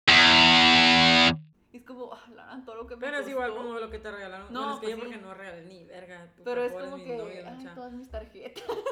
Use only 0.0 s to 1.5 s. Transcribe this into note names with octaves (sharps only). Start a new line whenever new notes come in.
E2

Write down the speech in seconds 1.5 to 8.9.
Y es como, ah, todo lo que me Pero es igual como lo que te regalaron. No, bueno, es que pues yo sí. porque no regalé ni verga. puta, Pero es como que, ay, todas mis tarjetas.